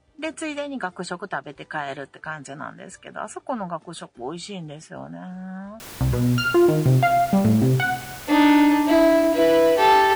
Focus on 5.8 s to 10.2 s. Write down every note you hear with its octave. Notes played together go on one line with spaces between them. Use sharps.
C2
B2
F6
F4
D#3
C3
F5
G3
A2
C3
F#5
D4 D#4
E4
E4 B4
G4 A4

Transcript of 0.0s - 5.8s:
で、ついでに学食食べて帰るって感じなんですけど、あそこの学食美味しいんですよね。